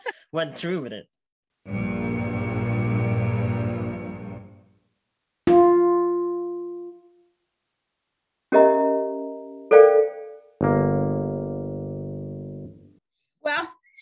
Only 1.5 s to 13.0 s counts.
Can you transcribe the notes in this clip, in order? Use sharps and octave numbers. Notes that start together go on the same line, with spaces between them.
A#1 G2
F4
C#4 G4 A#4 D#5 E5 A#5
A4 A#4 C5 D5 F5 G5
G1 A#3